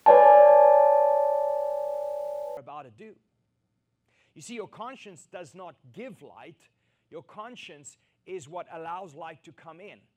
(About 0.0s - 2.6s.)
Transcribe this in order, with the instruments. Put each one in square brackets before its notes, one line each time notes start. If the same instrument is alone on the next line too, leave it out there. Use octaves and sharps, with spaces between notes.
[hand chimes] B4 C#5 D5 G#5 A5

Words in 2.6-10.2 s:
about to do. You see, your conscience does not give light, your conscience is what allows light to come in.